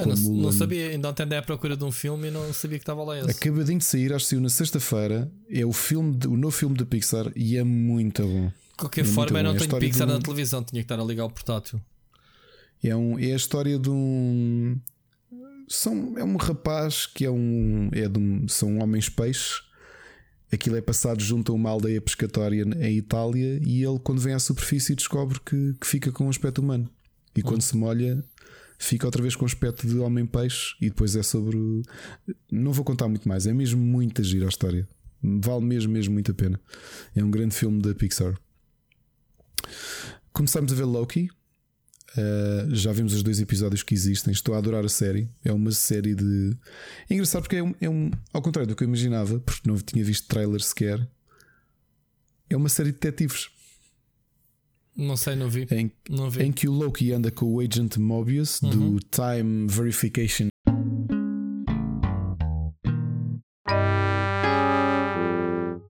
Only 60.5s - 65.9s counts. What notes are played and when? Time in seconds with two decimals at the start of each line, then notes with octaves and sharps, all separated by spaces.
60.67 A2 A#3 C4 C#4
61.09 G#3 C#4
61.67 A1 C#3 A3
62.03 A1 F#2 A3
62.40 D#2
62.84 G2 A#2 D#3
63.68 C2 G2 G3 D5 D#5
64.43 C#4 G#4
65.14 F2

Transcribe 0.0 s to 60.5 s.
Ah, com a não, não sabia, ainda ontem andei à procura de um filme e não sabia que estava lá esse. Acabadinho de sair, acho que saiu na sexta-feira. É o filme, de- o novo filme da Pixar e é muito bom. De qualquer É forma, eu não É tenho Pixar de na televisão, tinha que estar a ligar o portátil. É, um, é a história de um. São, é um rapaz que é um. É de um são homens peixes aquilo é passado junto a uma aldeia pescatória em Itália e ele, quando vem à superfície, descobre que, que fica com um aspecto humano. E quando se molha, fica outra vez com um aspecto de homem-peixe. E depois é sobre. o- Não vou contar muito mais, é mesmo muito gira a história. Vale mesmo, mesmo muito a pena. É um grande filme da Pixar. Começamos a ver Loki. Uh, já vimos os dois episódios que existem. Estou a adorar a série. É uma série de. É engraçado porque é um, é um- Ao contrário do que eu imaginava, porque não tinha visto trailer sequer. É uma série de detetives. Não sei, não vi. Em, Não vi. em que o Loki anda com o agent Mobius do Time Verification